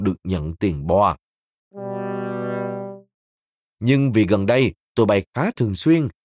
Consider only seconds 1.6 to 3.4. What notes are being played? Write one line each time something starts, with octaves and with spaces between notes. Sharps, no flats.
B2 G3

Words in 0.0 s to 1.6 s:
được nhận tiền bo.